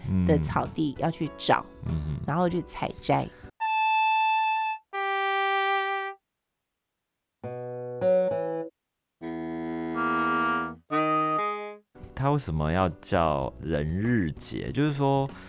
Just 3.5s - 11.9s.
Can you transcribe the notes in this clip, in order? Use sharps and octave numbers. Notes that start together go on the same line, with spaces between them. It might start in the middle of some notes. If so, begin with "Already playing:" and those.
A5
G4
B2
F#3
E3
E2
A#3
D#3 D#5
G#3